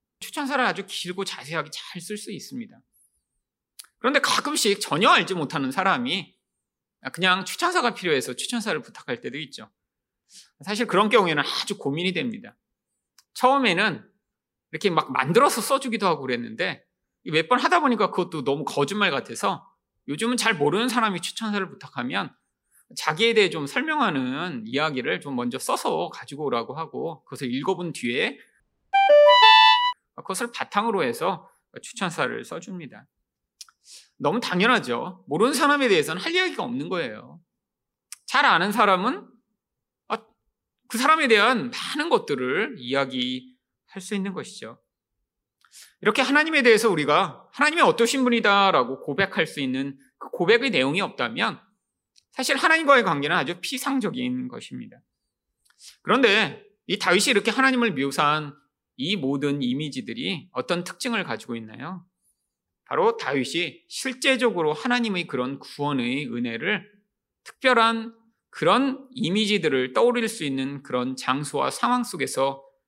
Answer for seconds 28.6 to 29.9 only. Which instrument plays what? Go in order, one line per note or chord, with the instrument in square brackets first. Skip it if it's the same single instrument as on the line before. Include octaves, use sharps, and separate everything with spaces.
[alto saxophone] G5
D5
[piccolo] B5
[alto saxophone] A5